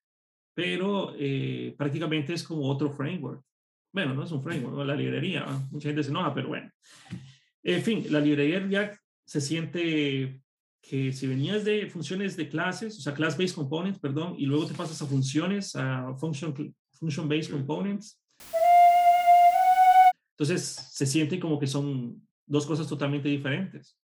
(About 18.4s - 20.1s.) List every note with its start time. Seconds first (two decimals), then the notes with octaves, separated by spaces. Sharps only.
18.53 E5
18.62 F5
19.53 F#5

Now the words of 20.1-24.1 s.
entonces se siente como que son dos cosas totalmente diferentes.